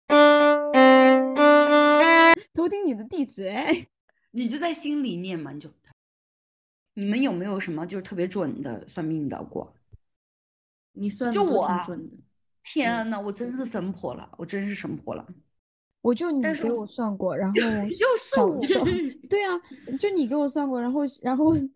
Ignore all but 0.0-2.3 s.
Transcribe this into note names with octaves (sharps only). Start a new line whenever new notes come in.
D4
C4
D4
D4
E4